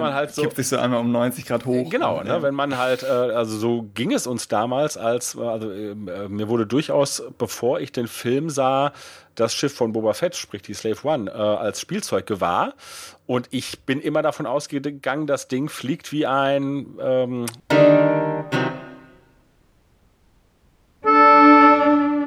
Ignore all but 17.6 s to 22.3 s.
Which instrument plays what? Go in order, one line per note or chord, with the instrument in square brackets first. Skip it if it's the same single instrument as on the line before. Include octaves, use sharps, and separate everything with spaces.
[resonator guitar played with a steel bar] D3 D#3 G3 A#3 D4 D#4
C3 D#3 E3 F#3 C4
[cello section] D4 [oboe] A4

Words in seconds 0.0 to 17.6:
man halt so. Kippt sich so einmal um 90 Grad hoch. Genau, und, ne? wenn man halt, äh, also so ging es uns damals, als, also äh, mir wurde durchaus, bevor ich den Film sah, das Schiff von Boba Fett, sprich die Slave One, äh, als Spielzeug gewahr. Und ich bin immer davon ausgegangen, das Ding fliegt wie ein, ähm,